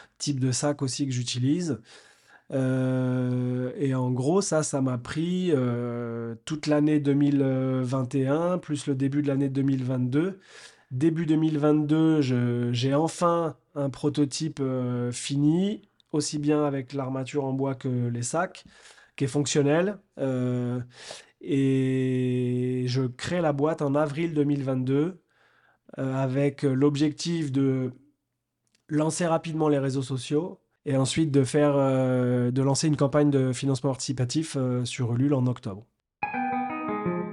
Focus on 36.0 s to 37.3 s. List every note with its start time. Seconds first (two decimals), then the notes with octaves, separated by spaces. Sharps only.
36.23 G#5
36.34 B3 G5
36.52 B3
36.70 D#4
36.88 G#3
37.06 F3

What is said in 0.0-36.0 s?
types de sacs aussi que j'utilise. Euh, et en gros ça ça m'a pris toute l'année 2021 plus le début de l'année 2022 début 2022 je- j'ai enfin un prototype fini aussi bien avec l'armature en bois que les sacs qui est fonctionnel et je crée la boîte en avril 2022 euh, avec l'objectif de lancer rapidement les réseaux sociaux et ensuite de faire euh, de lancer une campagne de financement participatif euh, sur Ulule en octobre.